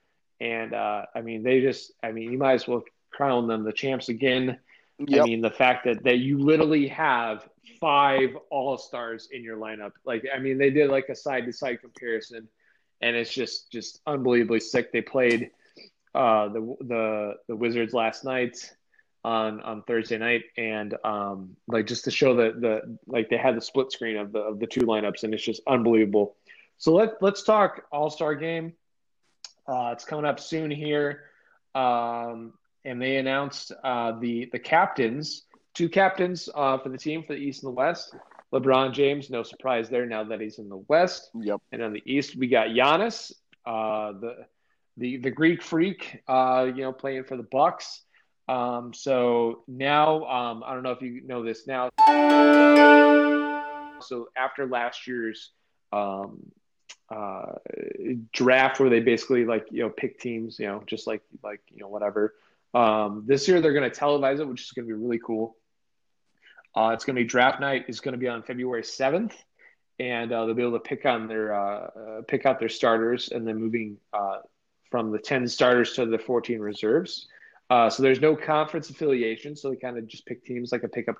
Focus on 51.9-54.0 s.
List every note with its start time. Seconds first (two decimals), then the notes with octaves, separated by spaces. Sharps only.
51.98 A4
52.07 D4 F#4
52.30 E4 A4
52.53 B4 E5
52.76 A4 D5